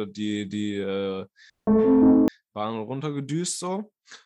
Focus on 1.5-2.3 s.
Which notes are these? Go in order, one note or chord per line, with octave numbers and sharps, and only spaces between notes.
A3
C4
D#4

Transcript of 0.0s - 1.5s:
die, die äh,